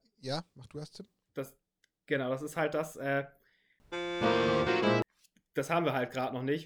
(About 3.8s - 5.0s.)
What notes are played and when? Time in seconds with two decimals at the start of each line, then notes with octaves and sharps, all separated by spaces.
3.92 F3
4.21 D#2 A2 A#3 D4 A#4 C5
4.48 G4
4.67 F#3 F4 A#4 C5
4.83 A#2 G#3 E4 C5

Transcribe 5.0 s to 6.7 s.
das haben wir halt gerade noch nicht.